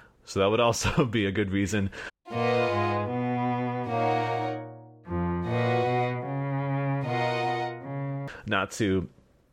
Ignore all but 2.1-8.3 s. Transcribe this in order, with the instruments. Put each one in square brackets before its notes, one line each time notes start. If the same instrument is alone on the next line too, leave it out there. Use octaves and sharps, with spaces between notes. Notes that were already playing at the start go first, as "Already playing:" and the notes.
[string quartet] A#2 A#3 [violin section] F4 B4 D#5 F#5
[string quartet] G#2 G#3
B2 B3
[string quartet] A#2 A#3 [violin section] D#4 A#4 C#5 F#5
[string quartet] F2 F3
[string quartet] A#2 [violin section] F#4 B4 D#5 F#5
[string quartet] B2
C#3
[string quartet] B2 [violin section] F4 A#4 D#5 F#5
[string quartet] C#3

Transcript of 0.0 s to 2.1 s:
so that would also be a good reason